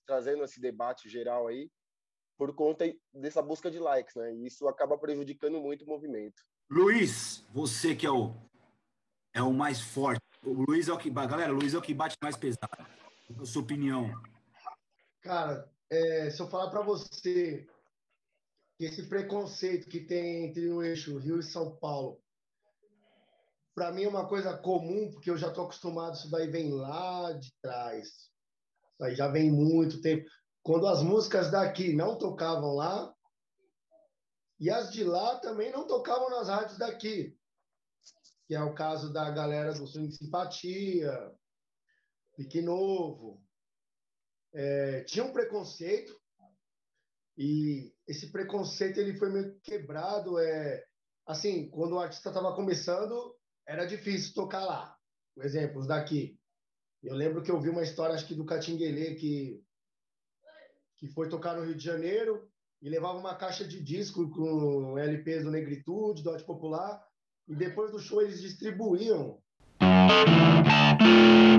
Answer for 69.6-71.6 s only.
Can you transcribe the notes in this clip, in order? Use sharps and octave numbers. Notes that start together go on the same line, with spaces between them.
F#2
A4 D#5
D2 E3
D2 A5
A3 F4